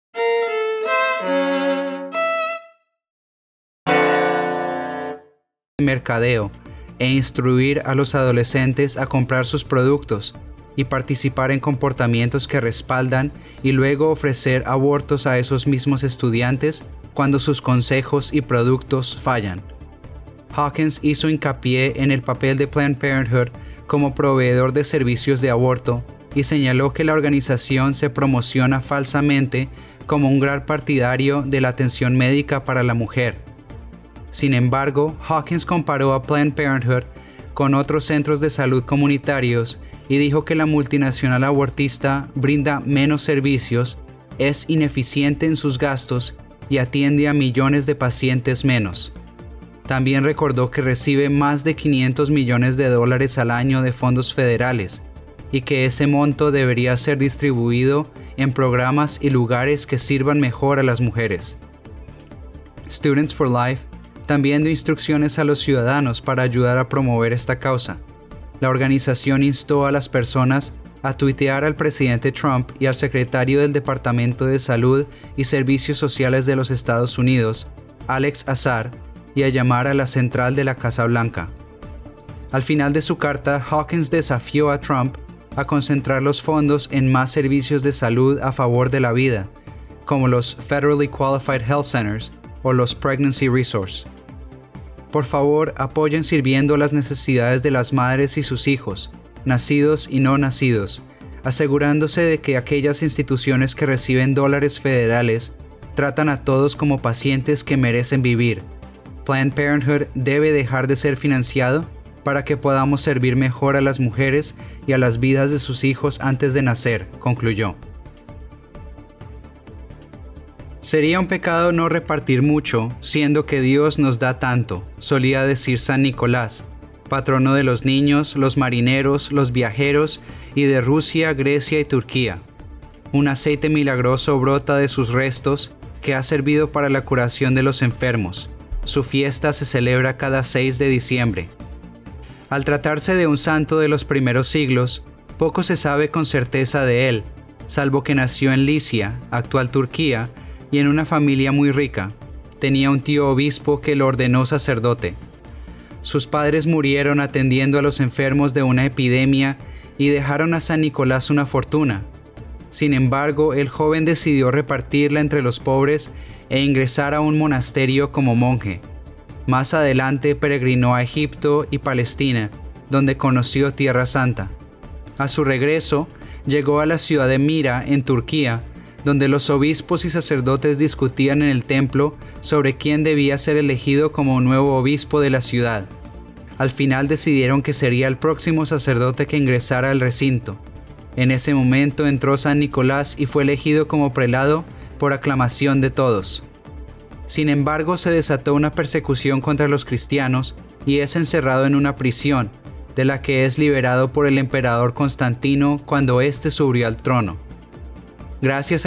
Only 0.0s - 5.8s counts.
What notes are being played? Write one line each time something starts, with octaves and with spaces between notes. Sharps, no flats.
A#4 F5
A4
C5 E5
F#3 C#4
E5
F2 D3 B4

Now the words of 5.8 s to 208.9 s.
mercadeo e instruir a los adolescentes a comprar sus productos y participar en comportamientos que respaldan y luego ofrecer abortos a esos mismos estudiantes cuando sus consejos y productos fallan. Hawkins hizo hincapié en el papel de Planned Parenthood como proveedor de servicios de aborto y señaló que la organización se promociona falsamente como un gran partidario de la atención médica para la mujer. Sin embargo, Hawkins comparó a Planned Parenthood con otros centros de salud comunitarios y dijo que la multinacional abortista brinda menos servicios, es ineficiente en sus gastos y atiende a millones de pacientes menos. También recordó que recibe más de 500 millones de dólares al año de fondos federales y que ese monto debería ser distribuido en programas y lugares que sirvan mejor a las mujeres. Students for Life también dio instrucciones a los ciudadanos para ayudar a promover esta causa. La organización instó a las personas a tuitear al presidente Trump y al secretario del Departamento de Salud y Servicios Sociales de los Estados Unidos, Alex Azar, y a llamar a la central de la Casa Blanca. Al final de su carta, Hawkins desafió a Trump a concentrar los fondos en más servicios de salud a favor de la vida, como los Federally Qualified Health Centers o los Pregnancy Resource. Por favor, apoyen sirviendo las necesidades de las madres y sus hijos, nacidos y no nacidos, asegurándose de que aquellas instituciones que reciben dólares federales tratan a todos como pacientes que merecen vivir, Planned Parenthood debe dejar de ser financiado para que podamos servir mejor a las mujeres y a las vidas de sus hijos antes de nacer, concluyó. Sería un pecado no repartir mucho, siendo que Dios nos da tanto, solía decir San Nicolás, patrono de los niños, los marineros, los viajeros y de Rusia, Grecia y Turquía. Un aceite milagroso brota de sus restos que ha servido para la curación de los enfermos, su fiesta se celebra cada 6 de diciembre. Al tratarse de un santo de los primeros siglos, poco se sabe con certeza de él, salvo que nació en Licia, actual Turquía, y en una familia muy rica. Tenía un tío obispo que lo ordenó sacerdote. Sus padres murieron atendiendo a los enfermos de una epidemia y dejaron a San Nicolás una fortuna. Sin embargo, el joven decidió repartirla entre los pobres e ingresar a un monasterio como monje. Más adelante peregrinó a Egipto y Palestina, donde conoció Tierra Santa. A su regreso, llegó a la ciudad de Mira, en Turquía, donde los obispos y sacerdotes discutían en el templo sobre quién debía ser elegido como nuevo obispo de la ciudad. Al final decidieron que sería el próximo sacerdote que ingresara al recinto. En ese momento entró San Nicolás y fue elegido como prelado por aclamación de todos. Sin embargo, se desató una persecución contra los cristianos y es encerrado en una prisión, de la que es liberado por el emperador Constantino cuando éste subió al trono. Gracias